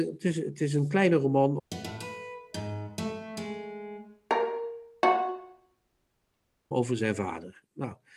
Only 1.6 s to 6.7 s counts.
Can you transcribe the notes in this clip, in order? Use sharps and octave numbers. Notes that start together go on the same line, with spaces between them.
B3
A2
B4
G#2
A3
G#3
A#4
F#4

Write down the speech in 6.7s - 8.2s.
over zijn vader. Nou,